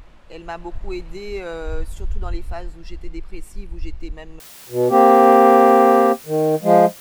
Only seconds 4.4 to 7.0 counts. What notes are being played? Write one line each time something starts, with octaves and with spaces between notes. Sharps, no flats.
B2
A#3 C4 G4
D#3
F3 G#3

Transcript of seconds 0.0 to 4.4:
Elle m'a beaucoup aidée, euh, surtout dans les phases où j'étais dépressive, où j'étais même